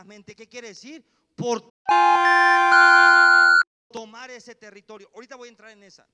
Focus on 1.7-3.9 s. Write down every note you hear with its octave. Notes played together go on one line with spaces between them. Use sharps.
F4 G5 G#5
A6
F6 F#6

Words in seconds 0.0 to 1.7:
mente. ¿Qué quiere decir? Por